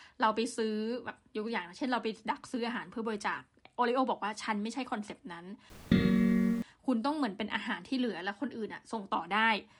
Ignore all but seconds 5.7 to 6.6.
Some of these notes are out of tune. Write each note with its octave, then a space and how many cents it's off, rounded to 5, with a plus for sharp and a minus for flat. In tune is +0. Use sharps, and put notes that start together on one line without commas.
F#3 +30 A#3 +0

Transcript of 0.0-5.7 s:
เราไปซื้อแบบยกอย่างเช่นเราไปดักซื้ออาหารเพื่อบริจาค Olio บอกว่าฉันไม่ใช่ concept นั้น